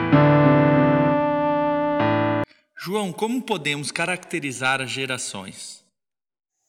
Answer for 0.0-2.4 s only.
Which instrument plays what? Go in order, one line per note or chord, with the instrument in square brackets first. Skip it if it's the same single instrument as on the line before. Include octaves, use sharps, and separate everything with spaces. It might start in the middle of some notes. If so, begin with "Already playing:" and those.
Already playing: [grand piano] E2 A2 E3
[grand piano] D2 D3 [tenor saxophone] D4
[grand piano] C3
C3
A2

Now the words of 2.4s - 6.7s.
João, como podemos caracterizar as gerações?